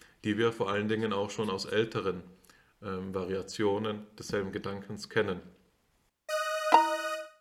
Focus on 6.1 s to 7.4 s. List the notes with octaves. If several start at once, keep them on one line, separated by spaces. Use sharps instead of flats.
D#5 D#6 F#6
E4 A#5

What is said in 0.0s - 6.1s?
die wir vor allen Dingen auch schon aus älteren ähm, Variationen desselben Gedankens kennen?